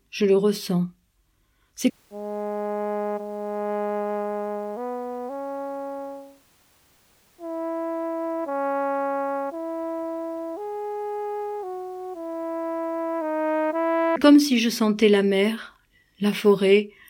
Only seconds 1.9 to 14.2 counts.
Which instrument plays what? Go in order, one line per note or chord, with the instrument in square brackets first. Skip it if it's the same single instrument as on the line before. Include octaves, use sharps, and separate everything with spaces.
[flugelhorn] G#3
G#3
B3
C#4
E4
C#4
E4
G#4
F#4
E4
D#4
E4